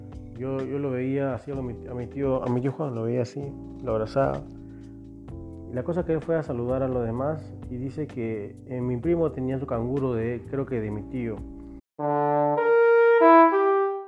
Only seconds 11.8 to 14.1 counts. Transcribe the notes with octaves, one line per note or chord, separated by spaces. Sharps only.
D3
A#4
E4
G4